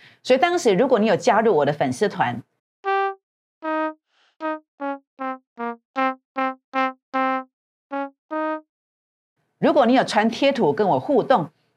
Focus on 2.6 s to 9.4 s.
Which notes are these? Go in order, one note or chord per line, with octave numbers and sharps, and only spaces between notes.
G4
D#4
D#4
C#4
C4
A#3
C4
C4
C4
C4
C#4
D#4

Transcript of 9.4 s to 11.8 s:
如果你有传贴图跟我互动。